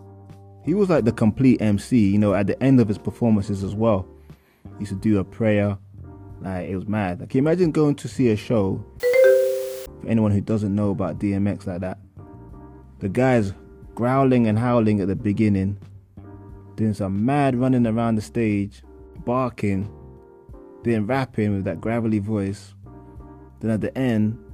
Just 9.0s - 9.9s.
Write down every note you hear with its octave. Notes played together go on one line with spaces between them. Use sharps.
B4
C5
G4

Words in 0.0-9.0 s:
he was like the complete MC. You know, at the end of his performances as well, he used to do a prayer. Like it was mad. Like, can you imagine going to see a show